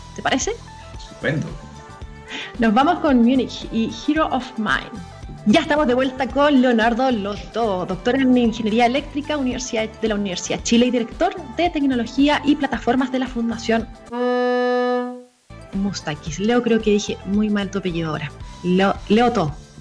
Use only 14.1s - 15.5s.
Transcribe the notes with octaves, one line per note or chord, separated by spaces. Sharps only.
B3